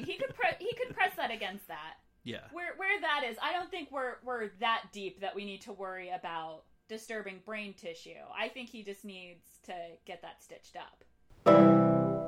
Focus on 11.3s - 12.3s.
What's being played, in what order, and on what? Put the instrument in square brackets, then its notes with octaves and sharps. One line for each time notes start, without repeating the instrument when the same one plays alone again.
[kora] C3 E3 G3 E4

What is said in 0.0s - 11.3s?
he could pre- he could press that against that. yeah, Where where that is, I don't think we're we're that deep that we need to worry about disturbing brain tissue. I think he just needs to get that stitched up.